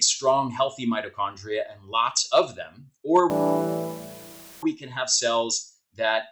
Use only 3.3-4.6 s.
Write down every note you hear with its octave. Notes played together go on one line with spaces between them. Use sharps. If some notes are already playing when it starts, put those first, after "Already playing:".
Already playing: A2 E3 G3 D4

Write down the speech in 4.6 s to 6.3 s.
we can have cells that